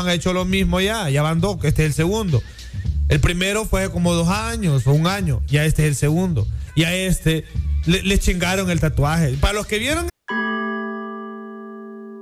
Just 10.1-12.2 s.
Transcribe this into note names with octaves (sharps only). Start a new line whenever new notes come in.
A3 G4 B5 G#6